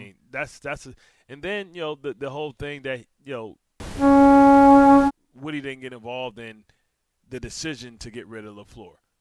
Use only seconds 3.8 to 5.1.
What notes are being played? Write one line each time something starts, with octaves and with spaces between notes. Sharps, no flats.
C#4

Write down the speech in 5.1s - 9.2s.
Woody didn't get involved in the decision to get rid of LaFleur.